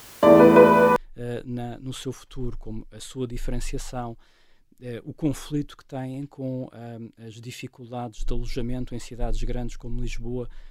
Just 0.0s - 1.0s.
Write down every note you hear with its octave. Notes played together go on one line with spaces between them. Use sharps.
E2 E3 A3 D5
B4
B4